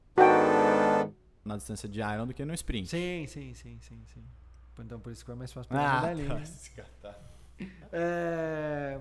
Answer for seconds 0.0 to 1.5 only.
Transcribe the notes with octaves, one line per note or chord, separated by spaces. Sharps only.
G#2 D#3 B3 D4 F#4 A4 G5